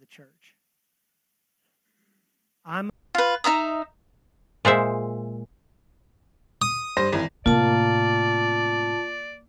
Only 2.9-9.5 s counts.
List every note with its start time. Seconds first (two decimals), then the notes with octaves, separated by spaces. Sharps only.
3.15 F4 B4
3.44 D#4 E5 A#5 D#6
4.65 A#2 G#3 C5 E5
6.62 D#6
6.97 G2 C5 A#6
7.13 G#1 E3
7.46 A2 C3 A#3 F4 D5 A5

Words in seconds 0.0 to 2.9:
the church. I'm